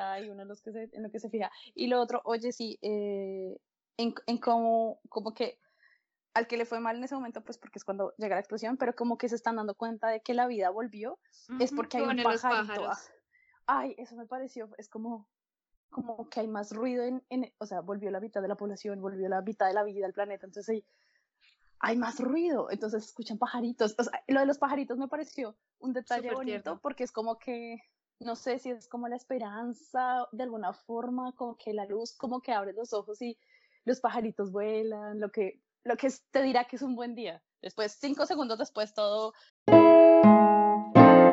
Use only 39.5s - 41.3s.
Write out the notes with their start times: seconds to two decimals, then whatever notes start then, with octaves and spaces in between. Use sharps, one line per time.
39.68 E4 G#4
40.23 G#3
40.95 F3 C4 D4 D#4 F4 A4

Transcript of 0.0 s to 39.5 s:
Ay, uno de los que se, en lo que se fija. Y lo otro, oye, sí, eh, en, en cómo, como que al que le fue mal en ese momento, pues porque es cuando llega la explosión, pero como que se están dando cuenta de que la vida volvió, es porque hay un pajarito. ah, Ay, eso me pareció, es como, como que hay más ruido en, en, o sea, volvió la mitad de la población, volvió la mitad de la vida del planeta, entonces hay, hay más ruido, entonces escuchan pajaritos. O sea, lo de los pajaritos me pareció un detalle Súper bonito tierno. porque es como que, no sé si es como la esperanza, de alguna forma, como que la luz como que abre los ojos y los pajaritos vuelan, lo que, lo que te dirá que es un buen día. Después, cinco segundos después, todo